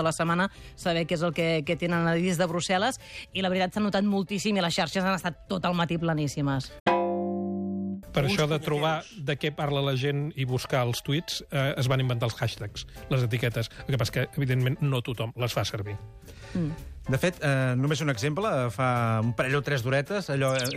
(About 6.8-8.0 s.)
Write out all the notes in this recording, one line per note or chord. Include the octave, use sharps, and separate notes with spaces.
G2 F4 C5 F#5 G#5 B5